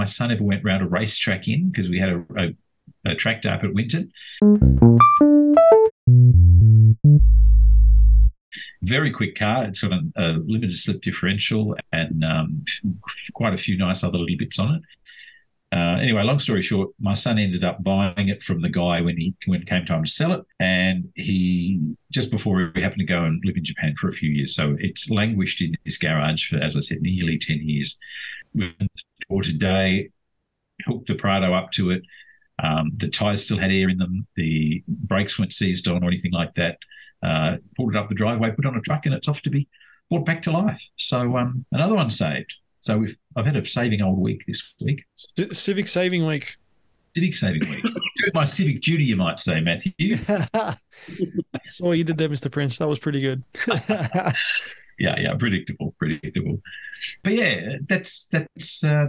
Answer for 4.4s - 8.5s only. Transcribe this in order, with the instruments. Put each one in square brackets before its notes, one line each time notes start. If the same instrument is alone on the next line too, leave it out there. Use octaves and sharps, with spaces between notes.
[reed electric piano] G#3
C2
A#2
D6
D4
E5
A4
[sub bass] B2
F2
A2
D3
G#1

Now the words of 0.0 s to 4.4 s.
son ever went round a racetrack in because we had a, a, a track up at Winton.